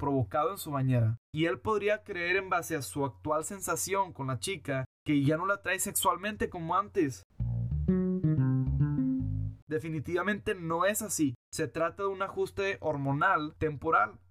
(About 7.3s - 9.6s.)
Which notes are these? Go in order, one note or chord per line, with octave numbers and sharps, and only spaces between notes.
A#1
D2
F#3
D#3
C3
C#2
D3
C4
G#1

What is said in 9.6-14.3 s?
Definitivamente no es así. Se trata de un ajuste hormonal temporal.